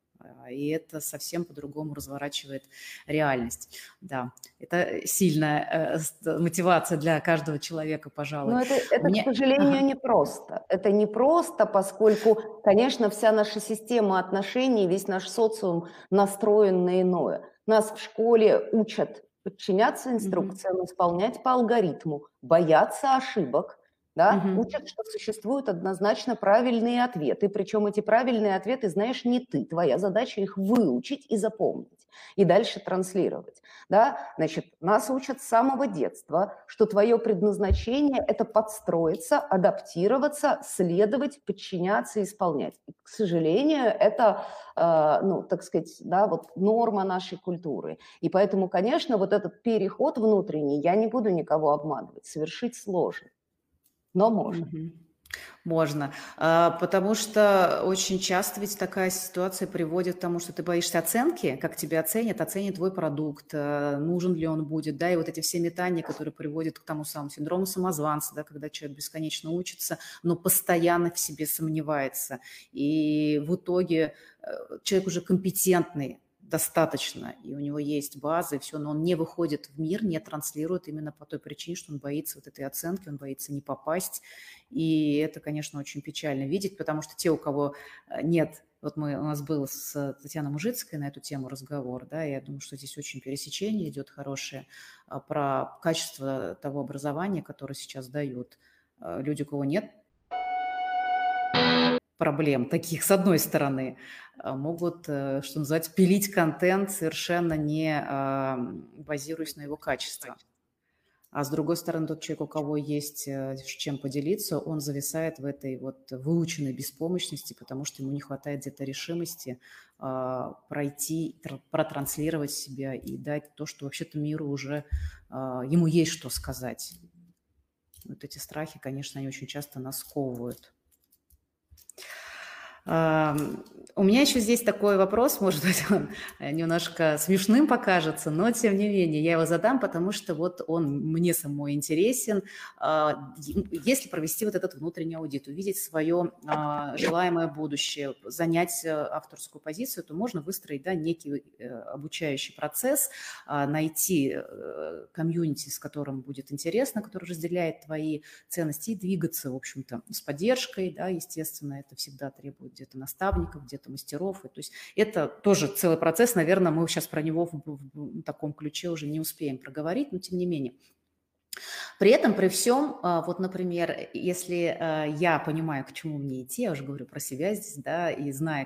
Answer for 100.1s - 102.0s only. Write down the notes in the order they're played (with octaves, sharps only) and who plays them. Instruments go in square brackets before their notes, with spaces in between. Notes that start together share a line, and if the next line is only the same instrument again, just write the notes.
[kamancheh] F#5
[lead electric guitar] E2 B3